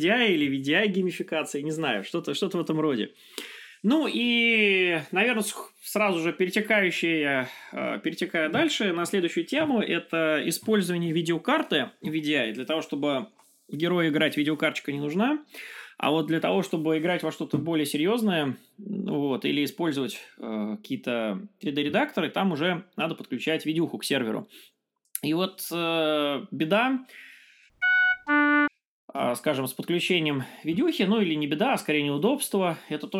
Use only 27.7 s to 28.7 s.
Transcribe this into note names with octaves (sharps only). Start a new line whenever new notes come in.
F#5
D4